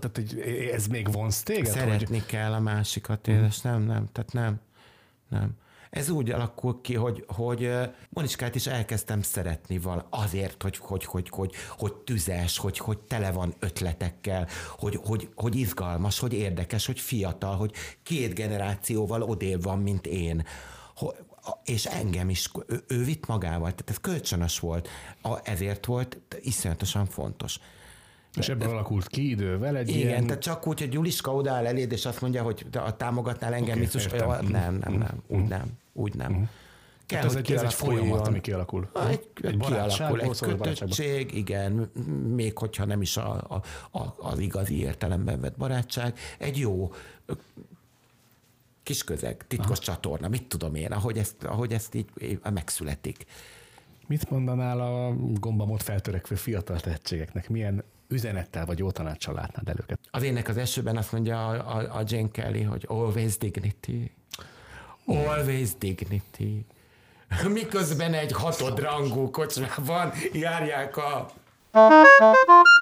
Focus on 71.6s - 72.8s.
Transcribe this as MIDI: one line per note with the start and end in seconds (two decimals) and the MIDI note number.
71.75 71.88 57
71.89 72.03 63
72.03 72.18 73
72.20 72.32 57
72.33 72.42 72
72.48 72.61 65
72.65 72.76 89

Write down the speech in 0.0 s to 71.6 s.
Tehát hogy ez még vonz téged? Szeretni hogy... kell a másikat, és nem, nem, tehát nem, nem. Ez úgy alakul ki, hogy, hogy Monicskát is elkezdtem szeretni val azért, hogy, hogy, hogy, hogy, hogy tüzes, hogy, hogy tele van ötletekkel, hogy, hogy, hogy izgalmas, hogy érdekes, hogy fiatal, hogy két generációval odébb van, mint én és engem is, ő, ő vitt magával, tehát ez kölcsönös volt, ezért volt iszonyatosan fontos. És ebből de, alakult ki idővel egy Igen, ilyen... tehát csak úgy, hogy Juliska odaáll eléd, és azt mondja, hogy a támogatnál engem okay, biztos, hogy nem, nem, nem, úgy nem, úgy nem. Uh-huh. kell, Hát ez egy, ez egy folyamat, ami kialakul. Egy, egy barátságból egy szól, egy kötöttség, igen, még hogyha nem is a, a, a, az igazi értelemben vett barátság, egy jó kis közeg, titkos Aha. csatorna, mit tudom én, ahogy ezt, ahogy ezt így így megszületik. Mit mondanál a gombamot feltörekvő fiatal tehetségeknek? Milyen üzenettel vagy jó tanácssal látnád el őket? Az ének az esőben azt mondja a, a, a Jane Kelly, hogy always dignity. Always dignity. Miközben egy hatodrangú kocsmában járják a...